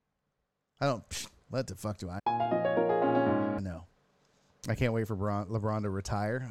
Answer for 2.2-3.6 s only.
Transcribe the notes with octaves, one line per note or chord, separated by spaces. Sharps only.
A#2 G#5
F5
F3 D#5
C#5
F3 A#4
G#4
A#2 C#4
C#4
G#2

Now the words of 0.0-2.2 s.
I don't. Psh, what the fuck do I